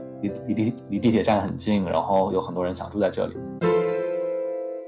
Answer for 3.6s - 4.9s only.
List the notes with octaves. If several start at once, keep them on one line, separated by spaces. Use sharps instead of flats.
E4 F4 A4 B4 C5 F5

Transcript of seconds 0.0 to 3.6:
离离地离地铁站很近，然后有很多人想住在这里，